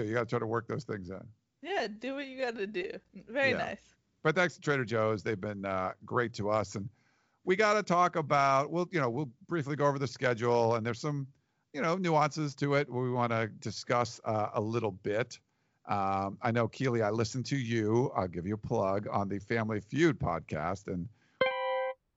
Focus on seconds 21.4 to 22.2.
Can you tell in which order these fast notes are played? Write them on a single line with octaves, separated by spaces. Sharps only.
C5 G5 B5